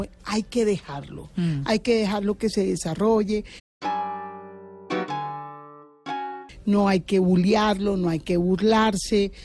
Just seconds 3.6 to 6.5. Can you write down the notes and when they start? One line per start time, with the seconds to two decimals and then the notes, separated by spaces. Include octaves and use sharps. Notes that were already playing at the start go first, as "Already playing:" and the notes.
3.82 F#2 G3 D4 G4 G#5
4.90 F#3 A#3 B3 D#4 F#4 G4
5.08 D3 G#5
6.06 C#4 F#4 F#5 G#5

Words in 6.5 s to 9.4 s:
no hay que bullearlo, no hay que burlarse.